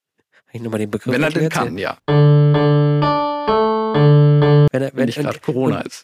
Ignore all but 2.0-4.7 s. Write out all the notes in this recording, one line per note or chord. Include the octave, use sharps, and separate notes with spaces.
D3
D3
D4
A3
D3
D3